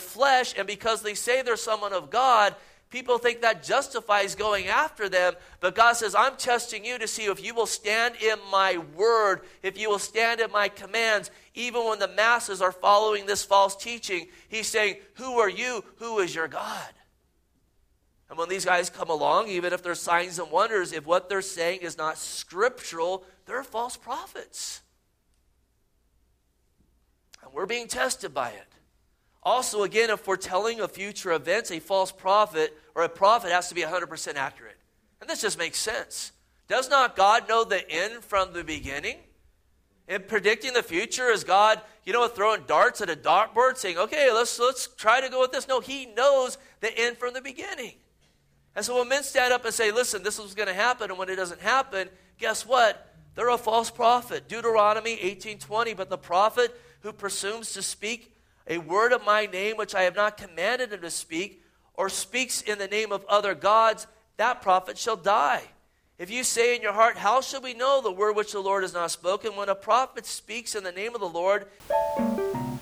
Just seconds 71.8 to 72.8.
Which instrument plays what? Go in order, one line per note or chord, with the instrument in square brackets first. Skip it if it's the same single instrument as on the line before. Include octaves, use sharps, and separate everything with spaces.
[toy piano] D5 E5 A5
[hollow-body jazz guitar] G#3 A#3 C#5
G4
C#2 B2 A#5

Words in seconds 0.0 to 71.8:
flesh, and because they say they're someone of God, people think that justifies going after them. But God says, I'm testing you to see if you will stand in my word, if you will stand in my commands, even when the masses are following this false teaching. He's saying, Who are you? Who is your God? And when these guys come along, even if they're signs and wonders, if what they're saying is not scriptural, they're false prophets. And we're being tested by it. Also, again, if we're of future events, a false prophet or a prophet has to be 100% accurate. And this just makes sense. Does not God know the end from the beginning? In predicting the future, is God, you know, throwing darts at a dartboard saying, okay, let's, let's try to go with this? No, He knows the end from the beginning. And so when men stand up and say, listen, this is going to happen, and when it doesn't happen, guess what? They're a false prophet. Deuteronomy 18:20, but the prophet who presumes to speak a word of my name which I have not commanded him to speak, or speaks in the name of other gods, that prophet shall die. If you say in your heart, How shall we know the word which the Lord has not spoken? When a prophet speaks in the name of the Lord,